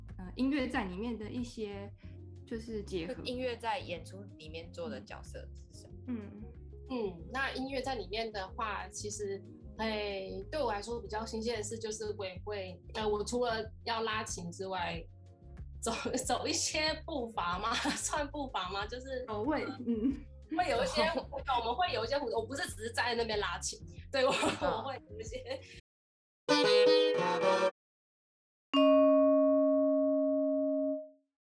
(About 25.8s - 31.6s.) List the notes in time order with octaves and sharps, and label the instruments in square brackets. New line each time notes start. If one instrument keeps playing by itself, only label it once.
[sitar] D4 B4
G#3 B4
D#4
B2 F3
A2 F#3 G3
[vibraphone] C#4 D#5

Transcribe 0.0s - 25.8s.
呃音乐在里面的一些就是结合音乐在演出里面做的角色是什么？嗯嗯，那音乐在里面的话，其实哎对我来说比较新鲜的事，就是我也会呃我除了要拉琴之外。走走一些步伐吗？算步伐吗？就是哦，会，嗯，会有一些 我们会有一些互动，我不是只是站在那边拉琴，对我我会有一些